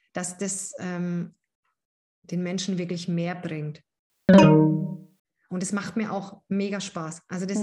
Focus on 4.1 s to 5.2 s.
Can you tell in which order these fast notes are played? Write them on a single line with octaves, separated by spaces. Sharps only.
F#3 G3 D#4 D#3